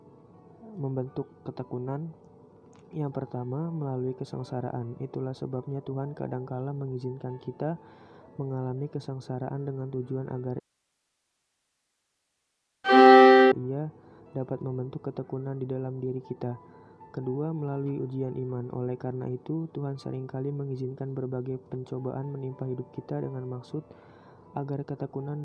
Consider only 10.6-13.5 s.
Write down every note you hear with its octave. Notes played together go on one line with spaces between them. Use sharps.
C4 G4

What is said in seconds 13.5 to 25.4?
Ia dapat membentuk ketekunan di dalam diri kita. Kedua, melalui ujian iman. Oleh karena itu, Tuhan sering kali mengizinkan berbagai pencobaan menimpa hidup kita dengan maksud agar ketekunan